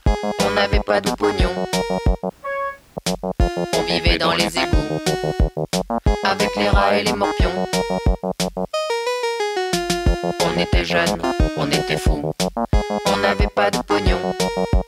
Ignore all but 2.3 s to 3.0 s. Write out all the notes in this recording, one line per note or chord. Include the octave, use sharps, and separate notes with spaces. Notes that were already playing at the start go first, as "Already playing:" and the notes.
C#5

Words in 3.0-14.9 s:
On vivait dans les égouts, avec les rats et les morpions. On était jeunes, on était fous, on n'avait pas de pognon.